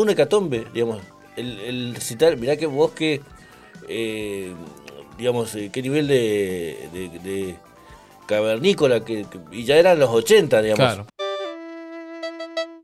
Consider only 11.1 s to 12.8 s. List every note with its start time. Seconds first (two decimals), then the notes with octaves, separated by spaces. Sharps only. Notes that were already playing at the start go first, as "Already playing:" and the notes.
11.19 G4 D5
11.38 G4
11.45 E4
12.23 E5
12.40 E5
12.57 E5